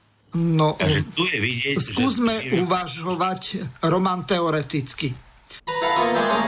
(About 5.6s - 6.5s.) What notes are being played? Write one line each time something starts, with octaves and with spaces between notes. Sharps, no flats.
B4 A#5 B5
E4 A4 F5 F#5 A#5 B5
A#3 B3 F4 D#5 C#6
G#3 G#4 D5 E5 G5
A3 A#3 C#4 G#4 A#4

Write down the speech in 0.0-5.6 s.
No, Takže tu je vidieť, skúsme že... uvažovať Roman teoreticky